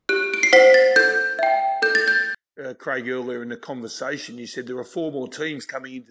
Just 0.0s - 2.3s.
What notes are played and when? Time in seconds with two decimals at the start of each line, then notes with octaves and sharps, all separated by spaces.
0.09 G4 F#6
0.34 D7
0.43 C7
0.53 C5 F#5 B6
0.74 A6
0.96 A4 G6
1.39 E5 G5
1.82 A4 G6
1.95 A6
2.08 G6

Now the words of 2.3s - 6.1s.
uh, Craig, earlier in the conversation, you said there are four more teams coming into